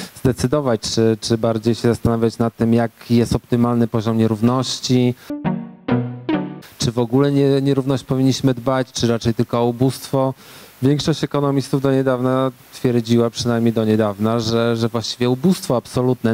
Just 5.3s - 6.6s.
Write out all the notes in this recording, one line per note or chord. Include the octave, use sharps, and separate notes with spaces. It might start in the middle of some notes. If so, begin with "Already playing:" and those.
Already playing: D4
D#3 F#3 A#3
B2 F#3 A#3 B3
D#4
D3 F#3 B3 D4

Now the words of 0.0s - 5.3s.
zdecydować, czy, czy bardziej się zastanawiać nad tym, jaki jest optymalny poziom nierówności,